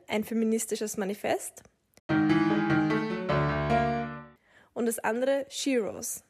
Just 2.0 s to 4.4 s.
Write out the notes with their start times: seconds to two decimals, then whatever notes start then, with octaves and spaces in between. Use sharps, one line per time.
2.09 G#2 D#3 D#4
2.29 E3
2.50 G#3
2.70 D#3
2.90 A3
3.10 F#3
3.29 D2 D3 D4
3.49 D2
3.70 A#3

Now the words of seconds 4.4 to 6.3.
Und das andere, Sheroes,